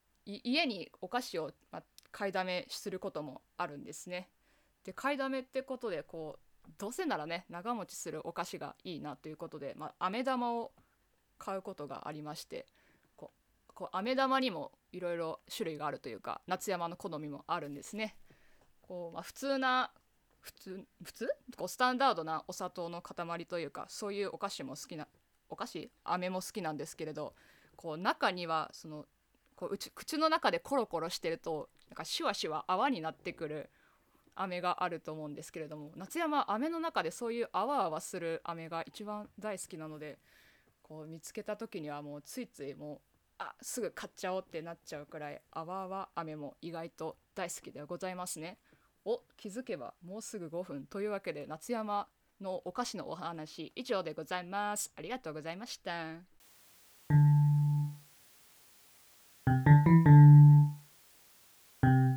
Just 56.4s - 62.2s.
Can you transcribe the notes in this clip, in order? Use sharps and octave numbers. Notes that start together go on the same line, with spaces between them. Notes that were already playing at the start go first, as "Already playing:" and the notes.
D3
C3
D3
E3
D3
C3